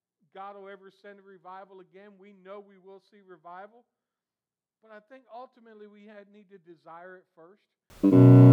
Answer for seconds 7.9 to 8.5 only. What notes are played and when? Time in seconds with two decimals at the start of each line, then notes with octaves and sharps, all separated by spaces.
8.03 G2
8.12 F#2 B2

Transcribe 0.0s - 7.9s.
God will ever send a revival again. We know we will see revival. But I think ultimately we need to desire it first.